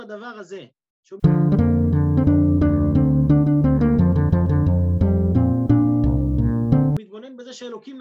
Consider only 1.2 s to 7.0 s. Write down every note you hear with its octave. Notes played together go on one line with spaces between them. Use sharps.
D3 F3
G3
F2 A#3
D3
C4
F2 D4
D2 D4
D3 C4
D3 D4
D4
D2 C4
A#3
F2 F3
D3
F2 F3
D3
F2
F2 G3
A#2 C4
A#2 D4
C2
A#2
D3 C4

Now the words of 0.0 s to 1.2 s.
בדבר הזה, שהוא